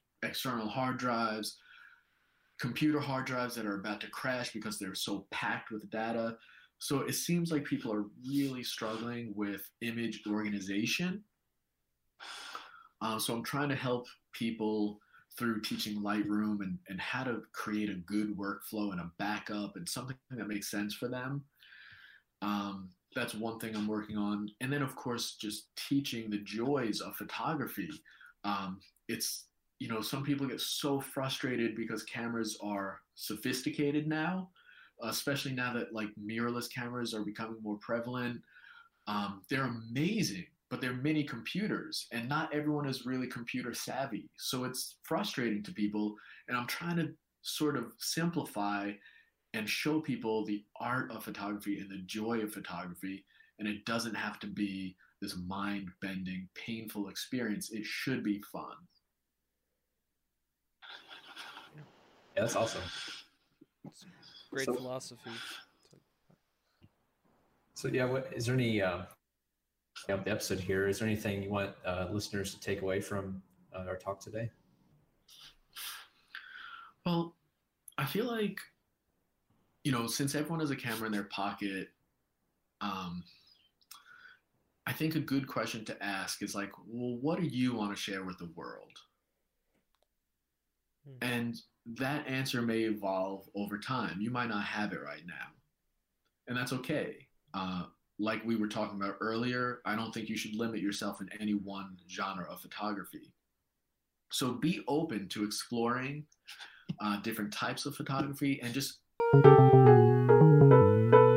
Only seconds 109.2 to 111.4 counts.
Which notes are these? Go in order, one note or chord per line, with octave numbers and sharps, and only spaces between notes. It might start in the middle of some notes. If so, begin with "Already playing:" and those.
Already playing: A#4
C#3
C#3 G4 A4
C3
C3
B2 F#4 G#4
A#2
B2
G#4 A#4
D#3
D3
C#3
C3 A4 B4
G2
G#2
A2
A#2
B2 A4 B4